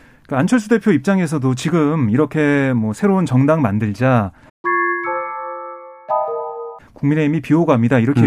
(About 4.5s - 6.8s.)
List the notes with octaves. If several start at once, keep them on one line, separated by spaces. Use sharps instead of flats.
F4 B5 C#6 G#6 A6 C7
C5 A5 D6 E6 C#7
D#5 E5 G5 A5 B5 D#6
A#4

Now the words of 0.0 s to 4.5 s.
그러니까 안철수 대표 입장에서도 지금 이렇게 뭐 새로운 정당 만들자